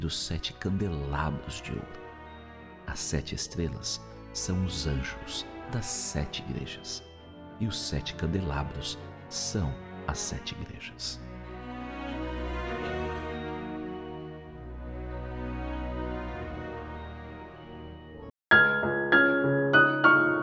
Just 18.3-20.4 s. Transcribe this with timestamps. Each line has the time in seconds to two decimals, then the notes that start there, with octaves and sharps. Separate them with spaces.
18.51 C#2 F6 G#6
18.83 C#2
19.12 C#4 F6 G#6
19.44 C#3
19.73 D#4 D#6 F#6
20.04 D#4 C#6 F6